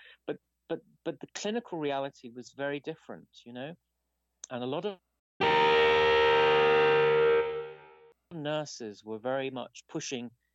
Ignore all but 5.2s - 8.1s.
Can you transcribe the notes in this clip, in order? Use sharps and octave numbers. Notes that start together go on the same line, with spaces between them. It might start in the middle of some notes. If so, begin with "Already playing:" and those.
G4 A#4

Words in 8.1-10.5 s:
nurses were very much pushing